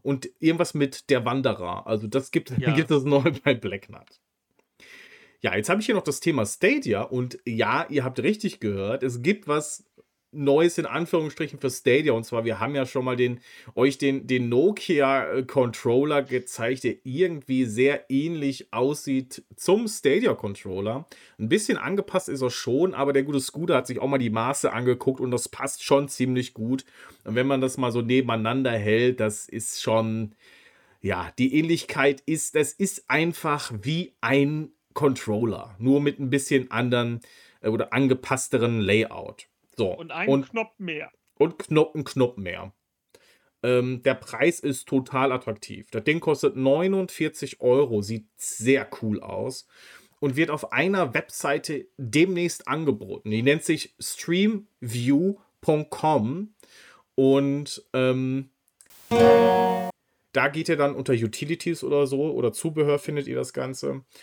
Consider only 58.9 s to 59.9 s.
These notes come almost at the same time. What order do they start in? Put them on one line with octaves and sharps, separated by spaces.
A#3 F#4 F#3